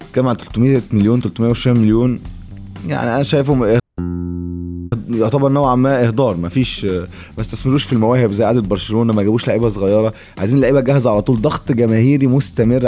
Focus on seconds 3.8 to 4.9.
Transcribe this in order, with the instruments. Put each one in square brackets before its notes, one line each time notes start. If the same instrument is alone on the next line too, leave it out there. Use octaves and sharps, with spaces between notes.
[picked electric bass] F2